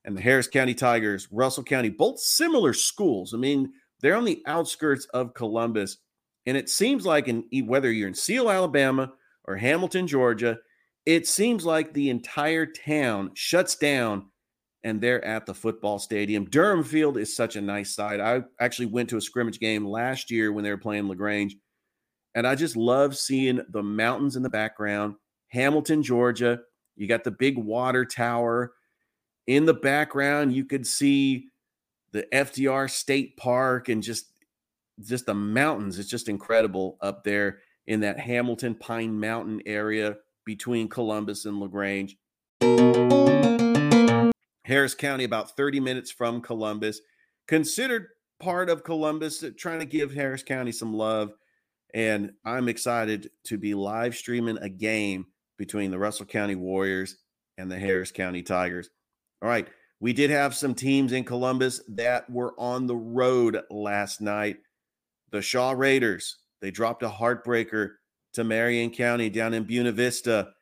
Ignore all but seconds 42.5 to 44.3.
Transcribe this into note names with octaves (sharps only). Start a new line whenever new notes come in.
B2 A#4
B2
B2
C#4
D3
A#3
A#3
D3
A#3 B4
A#2